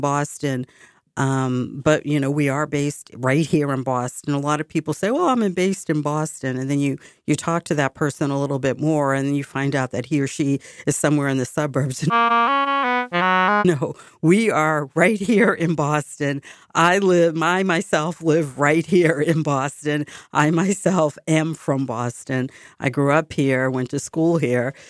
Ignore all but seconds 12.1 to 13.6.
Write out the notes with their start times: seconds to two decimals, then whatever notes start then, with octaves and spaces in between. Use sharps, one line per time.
12.11 A#3
12.30 A#3
12.48 C#4
12.66 C#4
12.84 B3
13.13 F3
13.21 F#3
13.48 G#3